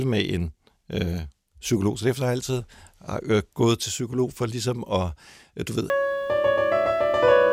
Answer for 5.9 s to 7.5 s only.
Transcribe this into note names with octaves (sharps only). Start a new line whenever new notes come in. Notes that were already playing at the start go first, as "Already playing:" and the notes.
Already playing: C#5
D5
C#5
D5
E5
E5
D5
D5
B4
C#5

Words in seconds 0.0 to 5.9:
med en øh, psykolog. Så derfor har jeg altid øh, gået til psykolog for ligesom at du ved,